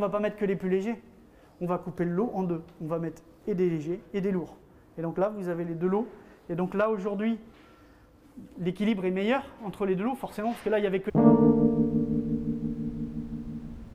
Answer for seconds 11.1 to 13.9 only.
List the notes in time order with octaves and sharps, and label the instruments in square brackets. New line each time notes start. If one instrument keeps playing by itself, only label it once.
[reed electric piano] D#3 A3 A#3 D4